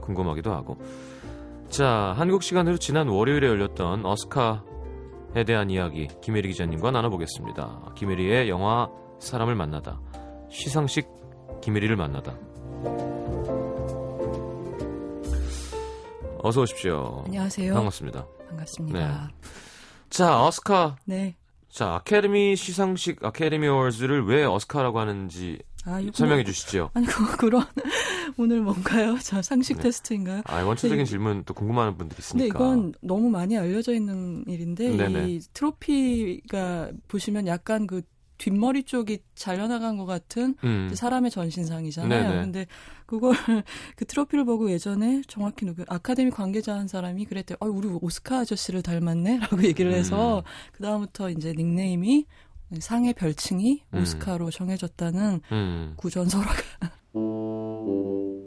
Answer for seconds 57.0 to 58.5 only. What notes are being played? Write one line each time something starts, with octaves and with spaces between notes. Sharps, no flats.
A2
G2
G2